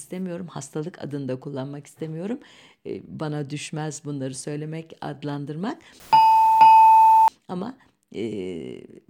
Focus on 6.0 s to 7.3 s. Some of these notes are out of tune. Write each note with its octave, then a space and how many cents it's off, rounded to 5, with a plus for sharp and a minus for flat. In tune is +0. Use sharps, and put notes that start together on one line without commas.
A5 +15
A5 +15